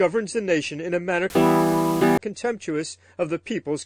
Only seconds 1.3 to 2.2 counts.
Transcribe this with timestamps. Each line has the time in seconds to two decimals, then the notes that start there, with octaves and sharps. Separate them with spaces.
1.35 E3 G3 B3 E4
2.01 E3 G3 B3